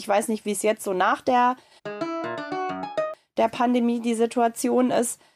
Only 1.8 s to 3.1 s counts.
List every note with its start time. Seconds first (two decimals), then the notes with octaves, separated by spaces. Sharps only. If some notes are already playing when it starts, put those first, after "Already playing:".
1.85 G#3
2.01 E4
2.24 A#2
2.38 D4
2.52 F#4
2.69 F#2
2.83 G#5
2.97 D#5